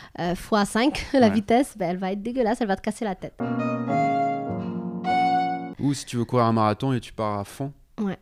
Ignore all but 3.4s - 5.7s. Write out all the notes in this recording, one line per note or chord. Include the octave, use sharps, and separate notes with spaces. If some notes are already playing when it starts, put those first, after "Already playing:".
Already playing: B2 A#3 C#4
D#5
D#3 G#3 C#4 F5
F#2 F3 A#3
A#2 F3 A#3 C#4 F#5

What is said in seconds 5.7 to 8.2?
Ou si tu veux courir un marathon et tu pars à fond, Ouais.